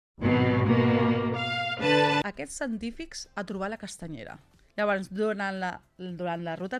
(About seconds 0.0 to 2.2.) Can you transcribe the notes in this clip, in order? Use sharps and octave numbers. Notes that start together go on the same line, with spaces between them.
G#1 B2 F#3
B2 A#3
F5
D3 B4 A5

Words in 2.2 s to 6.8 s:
aquests científics a trobar la castanyera. Llavors, durant la, durant la ruta